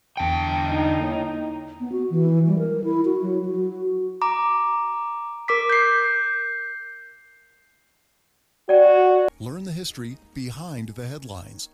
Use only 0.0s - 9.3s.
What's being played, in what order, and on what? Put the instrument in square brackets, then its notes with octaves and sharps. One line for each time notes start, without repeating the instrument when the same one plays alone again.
[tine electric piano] E2 A5 C#7 [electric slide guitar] D3 G5
[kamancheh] D#4
[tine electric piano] A#3 E4 C#5
[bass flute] B3
F#4
E3
G3
A#4
E4
F#4
F#3
F#4
[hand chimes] A#5 D6
A#4 D6 B6
G6 C7
[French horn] F#4 [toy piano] D5 G5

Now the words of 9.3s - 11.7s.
Learn the history behind the headlines.